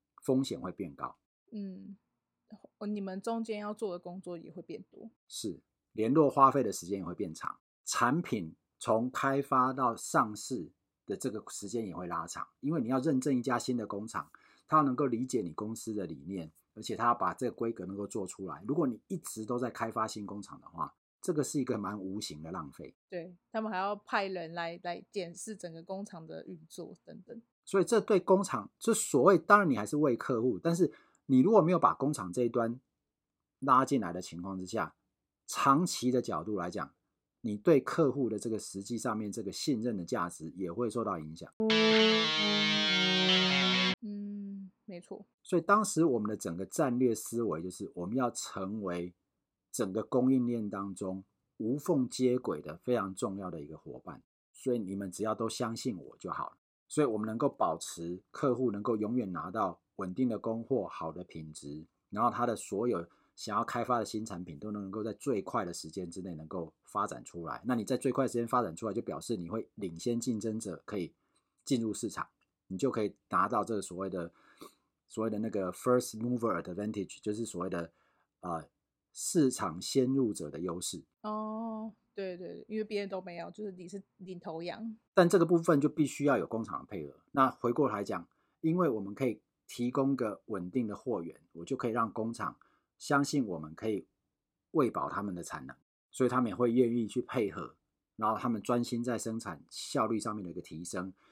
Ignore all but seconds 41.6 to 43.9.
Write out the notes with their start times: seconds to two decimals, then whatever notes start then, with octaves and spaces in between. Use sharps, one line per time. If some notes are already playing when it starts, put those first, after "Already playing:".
Already playing: A3
41.71 E3
41.99 F#3
42.12 E3
42.24 D#3
42.37 G#3
42.88 F#3
43.28 E3
43.36 D#3
43.50 C#3
43.62 B2
43.74 B2